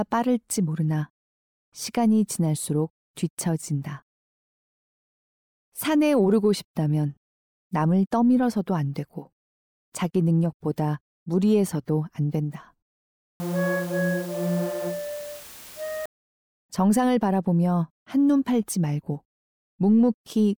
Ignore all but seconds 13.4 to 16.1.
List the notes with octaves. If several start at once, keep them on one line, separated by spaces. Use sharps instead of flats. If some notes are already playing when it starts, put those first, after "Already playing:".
Already playing: F3
C#5
C#5
D5
D#5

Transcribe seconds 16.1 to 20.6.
정상을 바라보며 한눈 팔지 말고 묵묵히